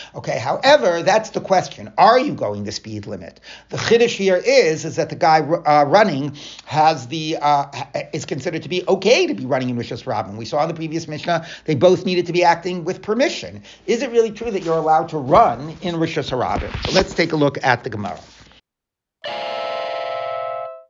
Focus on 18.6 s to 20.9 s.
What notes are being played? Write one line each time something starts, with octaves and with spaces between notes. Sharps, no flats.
C5 D5 E5 F5 G#5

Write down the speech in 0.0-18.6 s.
Okay, however, that's the question: Are you going the speed limit? The chiddush here is is that the guy uh, running has the uh, is considered to be okay to be running in Rishas Rabin. We saw in the previous Mishnah they both needed to be acting with permission. Is it really true that you're allowed to run in Rishas Rabin? So let's take a look at the Gemara.